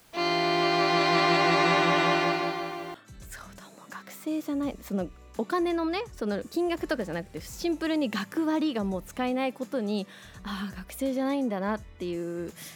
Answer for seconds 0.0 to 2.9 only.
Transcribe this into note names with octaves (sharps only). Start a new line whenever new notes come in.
E3 D4 F4 G4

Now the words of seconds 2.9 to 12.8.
そうだもう学生じゃないそのお金のねその金額とかじゃなくてシンプルに学割がもう使えないことにああ学生じゃないんだなっていう